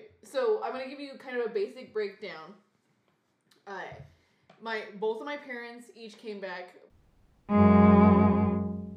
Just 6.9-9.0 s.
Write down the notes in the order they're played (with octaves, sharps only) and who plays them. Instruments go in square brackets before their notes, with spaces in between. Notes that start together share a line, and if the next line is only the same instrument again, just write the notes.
[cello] F#2 G#3